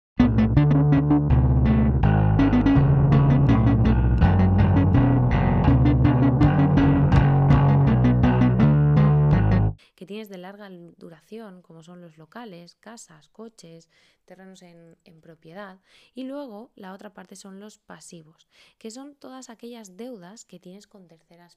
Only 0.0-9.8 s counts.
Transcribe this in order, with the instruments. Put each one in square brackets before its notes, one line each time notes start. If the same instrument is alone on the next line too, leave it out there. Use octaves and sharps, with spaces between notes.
[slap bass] B1 B3
A2
A3
D2 D3 D4
B3
C#4
D2 D3 C#4
D4
C#2 B2
C#2 B2 A3
G#1 G#2
G#1 G#2 C#4
B3
C#4
E1 D2 C#3
E1 D2 C#3 A3
B3
B1 A2 C#4
C#4
B1 A2 A3
G#1 F#2 D3 E3
F#3
G#1 F#2 D3 G#3
C#4
F#1 E2 B2 C#4
F#1 E2 B2
C#2 B2 C#4
D4
C#2 B2 D4
C#4
F#1 E2 D3 D4
C#4
F#1 E2 D3 C#4
F#1 E2 C#3
F#1 E2 C#3 B3
G#3
B1 A3
B2
B3
B1 B3
B2
B3
D2 D3 A3
D2 D3 G#3
G#1 F#3
G#2
F#3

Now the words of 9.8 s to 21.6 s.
que tienes de larga duración, como son los locales, casas, coches, terrenos en, propiedad. Y luego la otra parte son los pasivos, que son todas aquellas deudas que tienes con terceras